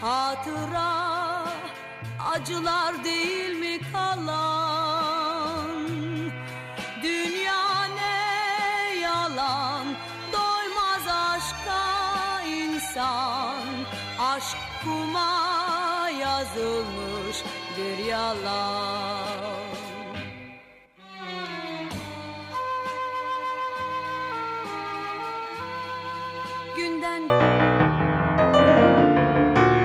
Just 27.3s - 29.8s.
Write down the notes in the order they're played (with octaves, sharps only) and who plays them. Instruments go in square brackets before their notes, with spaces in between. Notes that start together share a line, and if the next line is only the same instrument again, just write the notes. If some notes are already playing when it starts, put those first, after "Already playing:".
Already playing: [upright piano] B2 D5
B1
B1
D#2
F1
F1
F2 D#5
F#1 D5
D#4
A#3
F4
D3 F4
D2
D2
A#2 F#4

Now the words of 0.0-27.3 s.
hatıra acılar değil mi kalan? Dünya ne yalan doymaz aşka insan. Aşk kuma yazılmış bir yalan Günden